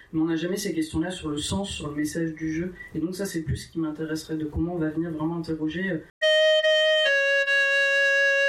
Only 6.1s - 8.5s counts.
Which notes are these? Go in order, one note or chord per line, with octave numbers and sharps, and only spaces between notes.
D#5
D#5
C#5
C#5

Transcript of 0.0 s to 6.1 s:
Mais on n'a jamais ces questions-là sur le sens, sur le message du jeu. Et donc ça c'est plus ce qui m'intéresserait de comment on va venir vraiment interroger